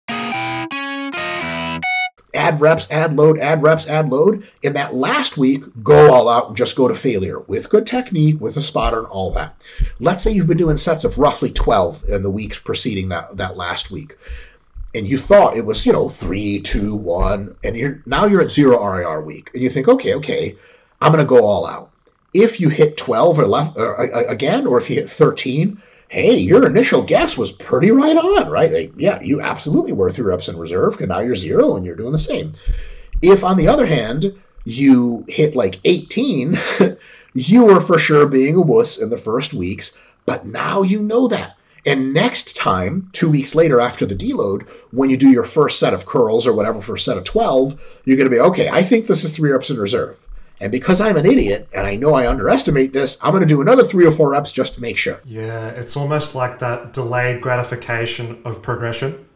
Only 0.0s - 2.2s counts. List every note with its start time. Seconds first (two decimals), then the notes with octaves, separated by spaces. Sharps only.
0.09 A#3 G#4
0.32 E4 G5
0.72 C#4
1.14 F4 D#5
1.41 E2 E4
1.84 F#5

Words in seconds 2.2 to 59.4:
add reps, add load, add reps, add load. In that last week, go all out and just go to failure with good technique, with a spotter, and all that. Let's say you've been doing sets of roughly 12 in the weeks preceding that, that last week. And you thought it was, you know, three, two, one, and you're now you're at zero RIR week. And you think, okay, okay, I'm gonna go all out. If you hit 12 or left or, uh, again, or if you hit 13, hey, your initial guess was pretty right on, right? Like, yeah, you absolutely were three reps in reserve, and now you're zero and you're doing the same. If, on the other hand, you hit like 18, you were for sure being a wuss in the first weeks, but now you know that. And next time, two weeks later after the deload, when you do your first set of curls or whatever for a set of 12, you're going to be, okay, I think this is three reps in reserve. And because I'm an idiot and I know I underestimate this, I'm going to do another three or four reps just to make sure. Yeah, it's almost like that delayed gratification of progression.